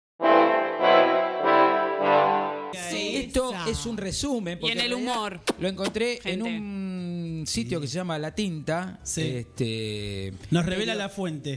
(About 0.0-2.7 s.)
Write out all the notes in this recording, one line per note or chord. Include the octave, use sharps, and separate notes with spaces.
G2 E3 A3 C4 E4
B2 F#3 C4 E4
D3 G3 C4 E4
G2 D3 G3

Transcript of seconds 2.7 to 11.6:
Esto esa. es un resumen. porque Y en el humor. Lo encontré Gente. en un sitio que se llama La Tinta. Sí. Este, Nos revela la fuente.